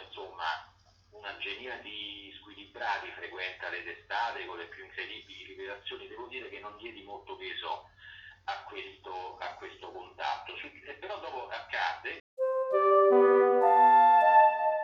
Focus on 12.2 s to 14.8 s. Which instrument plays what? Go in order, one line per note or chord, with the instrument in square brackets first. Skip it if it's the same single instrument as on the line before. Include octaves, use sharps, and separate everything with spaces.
[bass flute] C5
[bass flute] G4 [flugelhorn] D5
[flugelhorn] B3
[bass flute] F5 [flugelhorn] A5
[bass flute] D#5